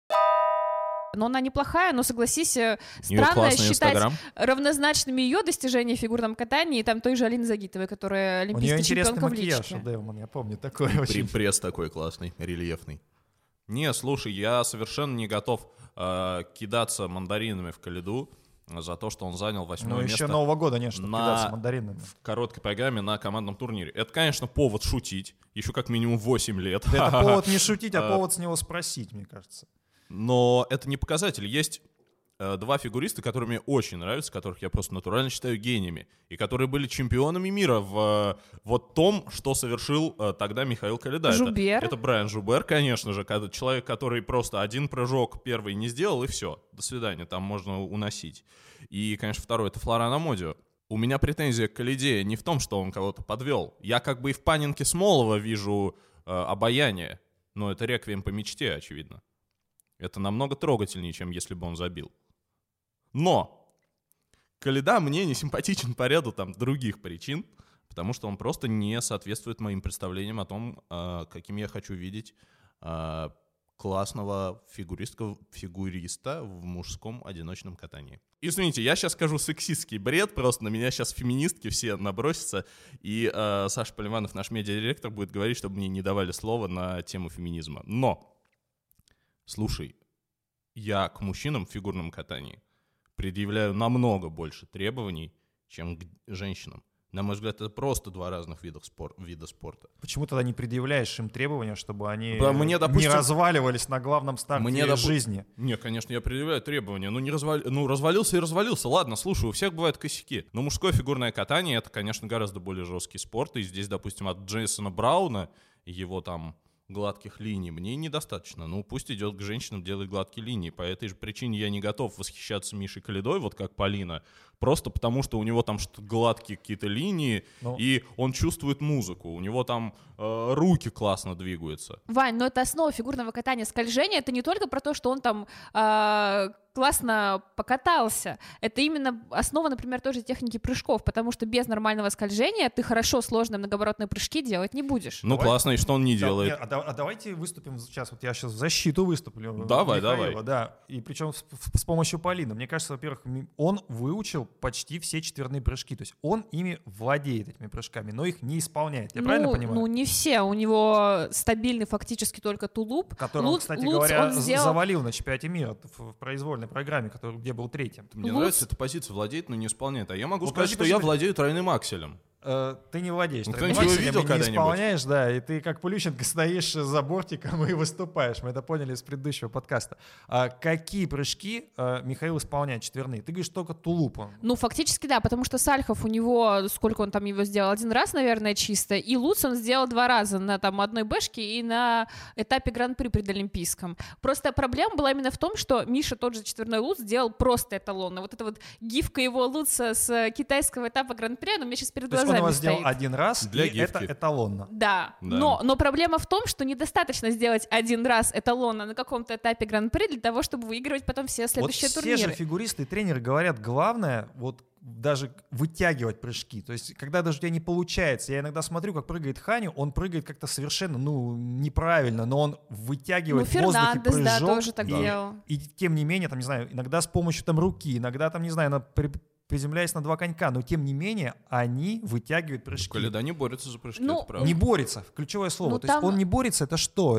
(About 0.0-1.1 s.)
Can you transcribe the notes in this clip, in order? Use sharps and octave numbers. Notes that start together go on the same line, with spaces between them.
D#5 E5 G5 B5 D#6